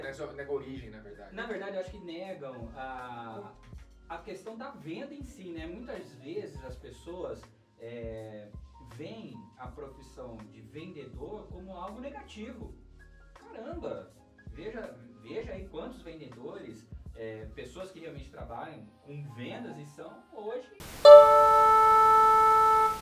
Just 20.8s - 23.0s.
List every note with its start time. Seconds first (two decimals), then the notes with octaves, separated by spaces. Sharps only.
21.05 A4 D5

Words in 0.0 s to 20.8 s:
Nega, nega a origem, na verdade. Na verdade, eu acho que negam a, a questão da venda em si, né? Muitas vezes as pessoas é, veem a profissão de vendedor como algo negativo. Caramba! Veja, veja aí quantos vendedores é, pessoas que realmente trabalham com vendas e são hoje